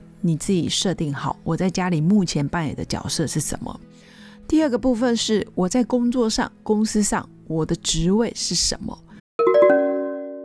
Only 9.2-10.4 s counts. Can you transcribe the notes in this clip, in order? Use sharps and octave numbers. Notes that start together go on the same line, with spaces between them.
A#4
F#4
D5
F#4
C#4